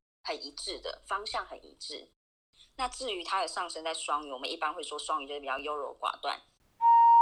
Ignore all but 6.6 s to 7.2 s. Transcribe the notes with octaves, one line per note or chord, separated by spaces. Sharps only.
A#5